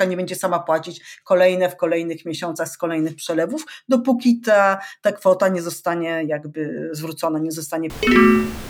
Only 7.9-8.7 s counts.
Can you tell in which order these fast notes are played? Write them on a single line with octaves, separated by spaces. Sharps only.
G#4 B3 F#4 A3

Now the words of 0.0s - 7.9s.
nie będzie sama płacić, kolejne w kolejnych miesiącach z kolejnych przelewów, dopóki ta, ta kwota nie zostanie jakby zwrócona, nie zostanie